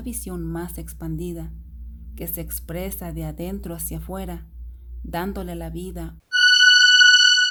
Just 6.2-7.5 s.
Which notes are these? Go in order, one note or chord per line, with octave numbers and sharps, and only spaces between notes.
F#6